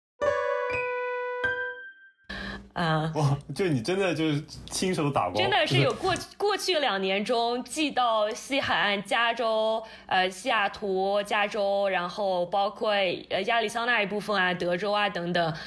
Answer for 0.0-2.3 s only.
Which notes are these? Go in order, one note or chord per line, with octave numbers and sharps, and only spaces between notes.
B4 C#5 D5
D7 D#7
G6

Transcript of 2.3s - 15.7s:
啊，哇！就你真的就是亲手打包，真的是有过过去两年中寄到西海岸、加州、呃西雅图、加州，然后包括呃亚利桑那一部分啊、德州啊等等。